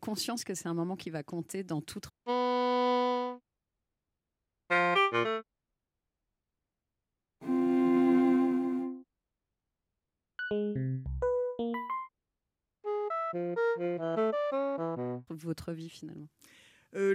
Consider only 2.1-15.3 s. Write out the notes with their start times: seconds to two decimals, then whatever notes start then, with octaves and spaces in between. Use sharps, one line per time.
2.28 B3
4.71 F3
4.95 G4
5.13 A#2
5.25 A3
7.44 C4 F4
10.39 F#6
10.51 G#3
10.76 C3
11.06 C2
11.22 B4
11.59 A#3
11.74 B5
11.90 C6
12.85 G#4
13.10 E5
13.33 F3
13.56 A#4
13.78 F3
13.99 E3
14.16 A3
14.33 D5
14.52 C#4
14.78 E3
14.96 B2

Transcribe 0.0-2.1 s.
conscience que c'est un moment qui va compter dans toute